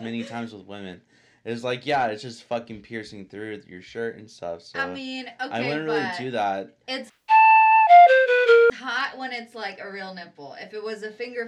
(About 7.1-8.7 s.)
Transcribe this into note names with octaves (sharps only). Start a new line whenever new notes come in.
A5
F5
C5
B4
A#4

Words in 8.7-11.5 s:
hot when it's like a real nipple. If it was a finger